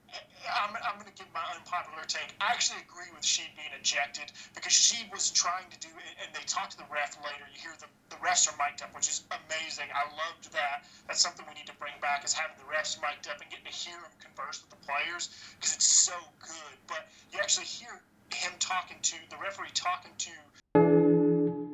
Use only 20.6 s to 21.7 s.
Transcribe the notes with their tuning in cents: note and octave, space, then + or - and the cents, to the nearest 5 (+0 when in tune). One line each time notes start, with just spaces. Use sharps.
E3 +20 D4 +0 G#4 +40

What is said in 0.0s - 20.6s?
I'm, I'm going to give my unpopular take. I actually agree with Sheed being ejected because Sheed was trying to do it, and they talked to the ref later. You hear the, the refs are mic'd up, which is amazing. I loved that. That's something we need to bring back is having the refs mic'd up and getting to hear them converse with the players because it's so good. But you actually hear him talking to the referee talking to